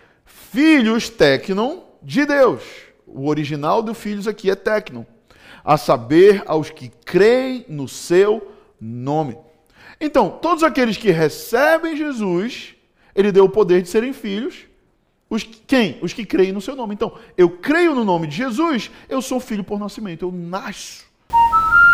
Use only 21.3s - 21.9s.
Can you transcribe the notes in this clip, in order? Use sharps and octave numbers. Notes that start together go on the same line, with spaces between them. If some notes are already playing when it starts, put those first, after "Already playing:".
A#5
E6
F6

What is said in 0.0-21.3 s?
filhos tecnon de Deus. O original do filhos aqui é tecnon. A saber, aos que creem no seu nome. Então, todos aqueles que recebem Jesus, ele deu o poder de serem filhos os, quem? Os que creem no seu nome. Então, eu creio no nome de Jesus, eu sou filho por nascimento, eu nasço